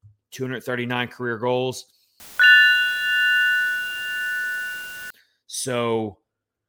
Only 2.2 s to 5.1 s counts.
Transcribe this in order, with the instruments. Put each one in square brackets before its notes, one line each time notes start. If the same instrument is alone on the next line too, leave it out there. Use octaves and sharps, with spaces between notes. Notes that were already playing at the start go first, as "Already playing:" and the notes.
[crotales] F#6 A6 F7